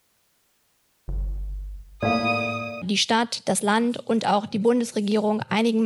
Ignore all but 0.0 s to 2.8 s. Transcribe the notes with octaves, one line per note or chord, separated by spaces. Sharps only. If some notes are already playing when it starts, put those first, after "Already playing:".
G1
A2 A3 A#3 E4 D5 F5 D#6